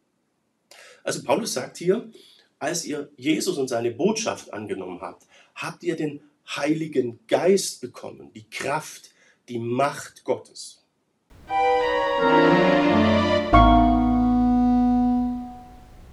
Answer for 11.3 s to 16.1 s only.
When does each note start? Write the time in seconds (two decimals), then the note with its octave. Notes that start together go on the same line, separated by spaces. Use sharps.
11.49 D#4 B4 G5 B5
11.84 C#5 A#5
12.19 E3 C4 D4 E4 F4 A#4
12.51 F#3
12.90 F#2 A3 D5 D#5 B5 D6
13.53 A1 B3 D#4 F5 C#6